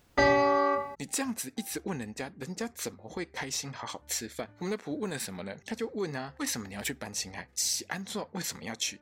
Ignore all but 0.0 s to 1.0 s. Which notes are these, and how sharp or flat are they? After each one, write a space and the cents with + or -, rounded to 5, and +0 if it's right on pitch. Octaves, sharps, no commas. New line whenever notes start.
C#4 +35 G4 +0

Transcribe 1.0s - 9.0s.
你这样子一直问人家，人家怎么会开心好好吃饭？我们的普问了什么呢？他就问啊，为什么你要去搬辛亥？喜安座为什么要去？